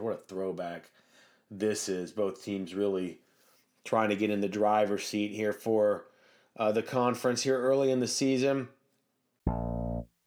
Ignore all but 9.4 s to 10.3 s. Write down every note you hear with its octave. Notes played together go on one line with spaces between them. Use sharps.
A#1